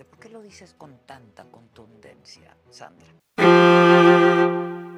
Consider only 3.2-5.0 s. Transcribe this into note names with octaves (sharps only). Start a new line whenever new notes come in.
F3 G4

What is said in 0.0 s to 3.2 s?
¿Por qué lo dices con tanta contundencia, Sandra?